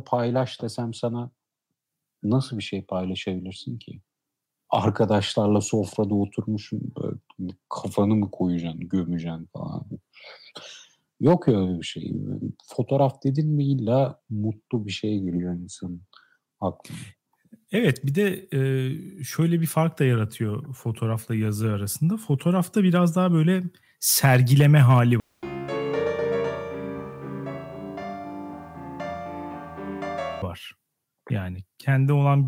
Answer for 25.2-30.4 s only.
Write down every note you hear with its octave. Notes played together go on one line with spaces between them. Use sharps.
C#2 F4
C#3 E3 A4 C#5
F2 A#4 D5
A#4 D5
C#3 G3 A#4 D5
C#5 E5
F2 A#4 D5
C#3 G3
C#2
C#3 E3 G3
E2 C#5 E5
D3 G3
G2 D5 F5
D3 F3
E2
C#3 F3
F2 D5 F5
D3 F3
E2
D3 G3
E2 D5 F5
C#5 E5